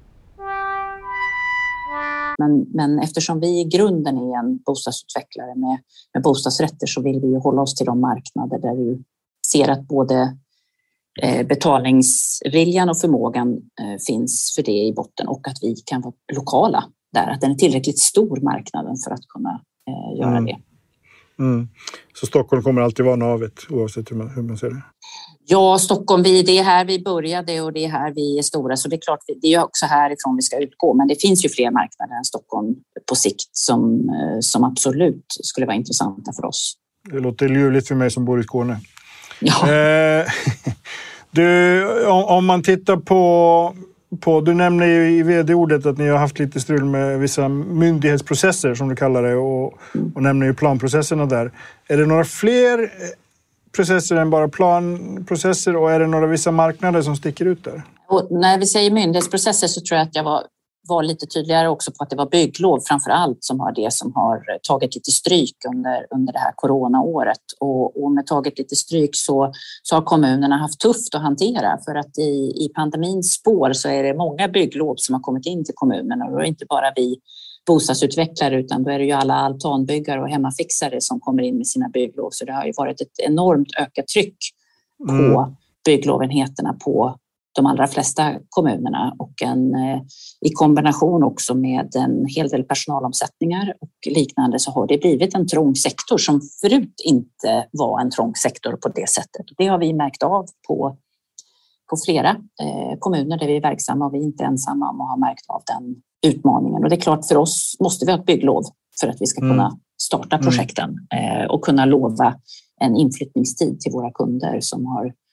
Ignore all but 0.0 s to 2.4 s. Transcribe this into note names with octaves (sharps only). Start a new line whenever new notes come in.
G4
B5
D4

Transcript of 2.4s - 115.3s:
Men, men eftersom vi i grunden är en bostadsutvecklare med, med bostadsrätter så vill vi hålla oss till de marknader där du ser att både Eh, betalningsviljan och förmågan eh, finns för det i botten och att vi kan vara lokala där, att den är tillräckligt stor marknaden för att kunna eh, göra mm. det. Mm. Så Stockholm kommer alltid vara navet oavsett hur man, hur man ser det? Ja, Stockholm, vi, det är här vi började och det är här vi är stora. Så det är klart, det är också härifrån vi ska utgå. Men det finns ju fler marknader än Stockholm på sikt som, som absolut skulle vara intressanta för oss. Det låter ljuvligt för mig som bor i Skåne. Ja. Eh, du, om man tittar på, på... Du nämner ju i vd-ordet att ni har haft lite strul med vissa myndighetsprocesser som du kallar det och, och nämner ju planprocesserna där. Är det några fler eh, processer än bara planprocesser och är det några vissa marknader som sticker ut där? Och när vi säger myndighetsprocesser så tror jag att jag var var lite tydligare också på att det var bygglov framför allt som har det som har tagit lite stryk under, under det här coronaåret. Och, och med tagit lite stryk så, så har kommunerna haft tufft att hantera för att i, i pandemins spår så är det många bygglov som har kommit in till kommunerna och då är det inte bara vi bostadsutvecklare utan då är det ju alla altanbyggare och hemmafixare som kommer in med sina bygglov. Så det har ju varit ett enormt ökat tryck på mm. bygglovenheterna på de allra flesta kommunerna och en, eh, i kombination också med en hel del personalomsättningar och liknande så har det blivit en trång sektor som förut inte var en trång sektor på det sättet. Det har vi märkt av på, på flera eh, kommuner där vi är verksamma och vi är inte ensamma om att ha märkt av den utmaningen. Och det är klart, för oss måste vi ha ett bygglov för att vi ska kunna mm. starta mm. projekten mm. och kunna lova en inflyttningstid till våra kunder som har